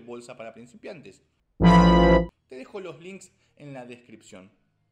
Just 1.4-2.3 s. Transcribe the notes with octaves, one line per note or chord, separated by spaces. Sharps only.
A1 E3 F3 B5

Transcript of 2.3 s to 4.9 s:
Te dejo los links en la descripción.